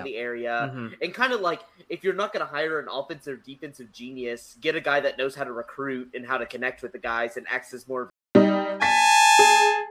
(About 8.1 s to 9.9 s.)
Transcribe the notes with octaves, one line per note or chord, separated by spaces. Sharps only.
G3 D#4
G#5 A5 A6 B6
G#4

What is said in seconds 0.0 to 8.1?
in the area Mhm. and kind of like if you're not going to hire an offensive defensive genius get a guy that knows how to recruit and how to connect with the guys and acts as more of